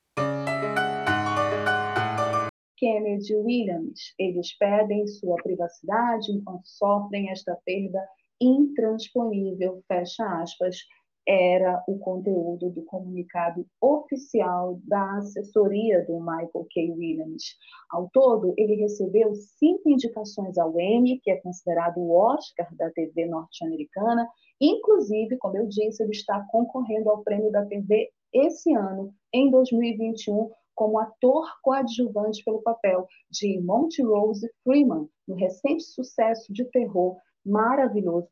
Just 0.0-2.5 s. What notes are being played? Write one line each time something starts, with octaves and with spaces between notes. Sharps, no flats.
C#3 D5 D6
E5 E6
G#3
F#5 F#6
G#2 F#5 F#6
C#6
D5 D6
G#3
F#5 F#6
A2 F#5 F#6
D5 D6
D6